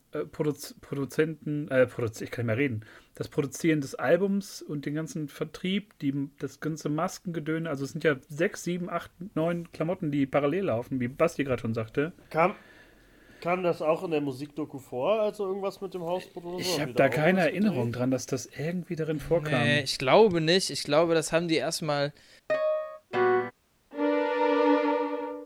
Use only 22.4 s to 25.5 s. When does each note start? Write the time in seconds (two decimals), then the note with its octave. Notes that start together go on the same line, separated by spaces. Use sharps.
22.50 C#5 D#5
23.13 A#2 G3 B3 F#4
23.96 D4 A#4 B4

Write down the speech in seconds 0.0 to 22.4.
äh, Produz Produzenten, äh, Produz ich kann nicht mehr reden, das Produzieren des Albums und den ganzen Vertrieb, die, das ganze Maskengedöne, also es sind ja sechs, sieben, acht, neun Klamotten, die parallel laufen, wie Basti gerade schon sagte. Kam, kam das auch in der Musikdoku vor, also irgendwas mit dem Hausboot oder so? Ich habe da keine Erinnerung dran, dass das irgendwie darin vorkam. Nee, ich glaube nicht. Ich glaube, das haben die erstmal,